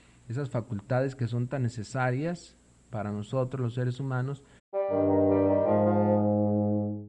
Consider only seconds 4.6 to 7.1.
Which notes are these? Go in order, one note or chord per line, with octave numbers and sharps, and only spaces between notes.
G3
G2 D#3
D#3
G3
D#3
G#2 F3
F3